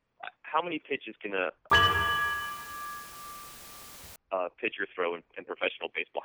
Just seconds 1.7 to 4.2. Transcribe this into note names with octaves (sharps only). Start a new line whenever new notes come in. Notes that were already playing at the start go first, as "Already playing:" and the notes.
D6 G#6 F#7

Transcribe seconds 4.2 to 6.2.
a pitcher throw in, in professional baseball?